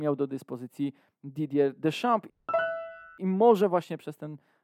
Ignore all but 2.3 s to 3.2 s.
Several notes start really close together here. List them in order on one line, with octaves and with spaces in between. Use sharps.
E6 E5 F#6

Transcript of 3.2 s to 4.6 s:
I może właśnie przez ten e,